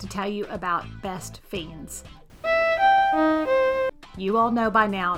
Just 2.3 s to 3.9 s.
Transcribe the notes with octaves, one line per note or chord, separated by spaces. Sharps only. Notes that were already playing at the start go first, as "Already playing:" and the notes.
E5
G5
D#4
C5